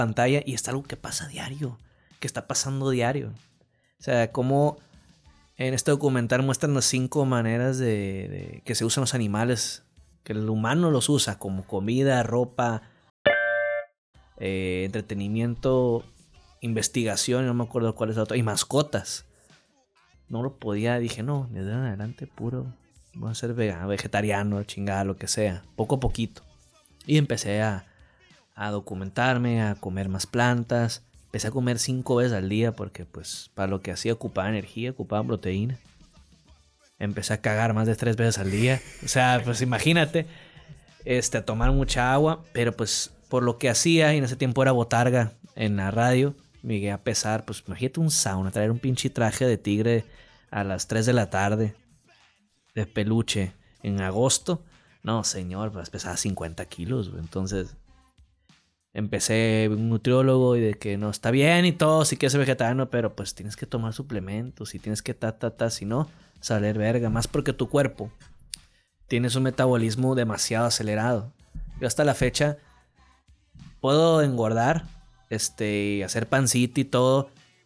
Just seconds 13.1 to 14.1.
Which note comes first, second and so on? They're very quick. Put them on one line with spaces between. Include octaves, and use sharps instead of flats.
D5 F5 G6